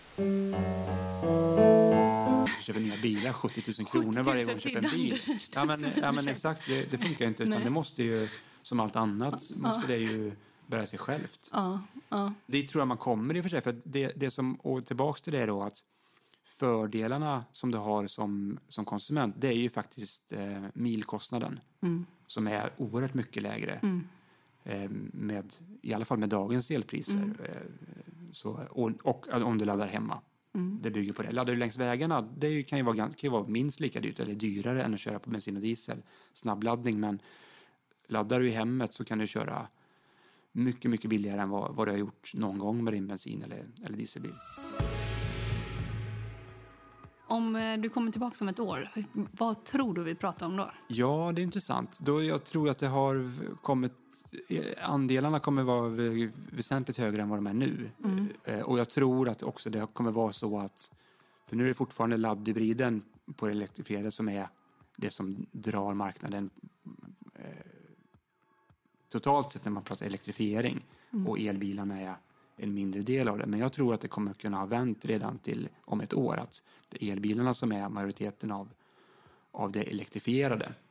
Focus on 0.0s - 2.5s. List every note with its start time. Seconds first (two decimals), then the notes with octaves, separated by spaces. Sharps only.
0.18 G3
0.53 F#2
0.87 F#2
1.23 E3
1.57 A3
1.91 A2
2.26 C4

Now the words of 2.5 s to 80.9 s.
som köper nya bilar 70 000 kronor varje gång de köper en bil. Ja men, ja, men exakt, det, det funkar ju inte. Utan Nej. det måste ju, som allt annat, måste det ju bära sig självt. Ja, ja. Det tror jag man kommer i och för sig. För det, det som, och tillbaks till det då att fördelarna som du har som, som konsument det är ju faktiskt eh, milkostnaden Mm. som är oerhört mycket lägre. Mm. Eh, med, I alla fall med dagens elpriser. Mm. Eh, så, och, och om du laddar hemma. Mm. Det bygger på det. Laddar du längs vägarna, det kan ju, vara, kan ju vara minst lika dyrt eller dyrare än att köra på bensin och diesel. Snabbladdning, men laddar du i hemmet så kan du köra mycket, mycket billigare än vad, vad du har gjort någon gång med din bensin eller, eller dieselbil. Om eh, du kommer tillbaka om ett år, vad tror du vi pratar om då? Ja, det är intressant. Då jag tror att det har kommit Andelarna kommer vara vä- väsentligt högre än vad de är nu. Mm. Eh, Och jag tror att också det kommer vara så att, för nu är det fortfarande laddhybriden på det elektrifierade som är det som drar marknaden eh, totalt sett när man pratar elektrifiering. Mm. Och elbilarna är en mindre del av det. Men jag tror att det kommer kunna ha vänt redan till om ett år. Att det är elbilarna som är majoriteten av, av det elektrifierade.